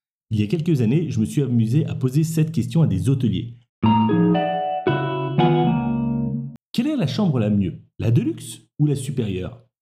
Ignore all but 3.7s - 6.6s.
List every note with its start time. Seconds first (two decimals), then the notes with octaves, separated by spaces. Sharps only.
3.84 A2 A#5
4.09 F3 D#4 G#4
4.34 D5 E5 F#5
4.87 C#3 E4 F#4
5.38 D#3 E3 B3 F4 F#5 G#5
5.63 C#2 A#3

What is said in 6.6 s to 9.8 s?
Quelle est la chambre la mieux? La de luxe ou la supérieure?